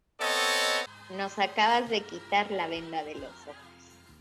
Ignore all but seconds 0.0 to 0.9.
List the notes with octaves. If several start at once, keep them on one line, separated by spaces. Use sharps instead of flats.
B3 C4 A4 C#5 D#5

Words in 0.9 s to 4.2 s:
Nos acabas de quitar la venda de los ojos.